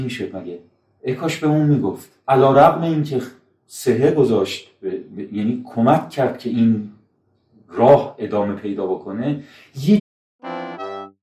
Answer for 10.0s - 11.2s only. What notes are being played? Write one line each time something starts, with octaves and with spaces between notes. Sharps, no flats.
E3 F3 B3 C4 D4 E4
G2 G4 E5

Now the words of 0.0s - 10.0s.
میشه مگه؟ ای کاش به اون می‌گفت. علا رقم این که سهه گذاشت یعنی کمک کرد که این راه ادامه پیدا بکنه یه